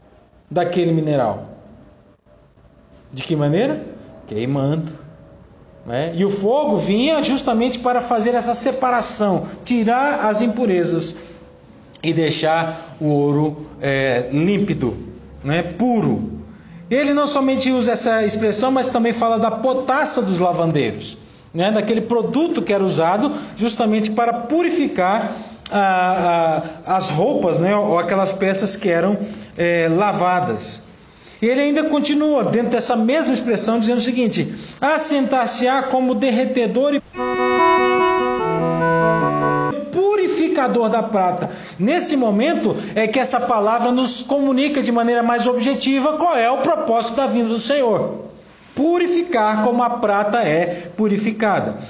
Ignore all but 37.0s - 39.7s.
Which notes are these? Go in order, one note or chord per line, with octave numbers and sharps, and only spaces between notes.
B3 F#4
B3
E4
B3
E4
B3
E3 A4
B3
B4
A3
D3 F#4
B4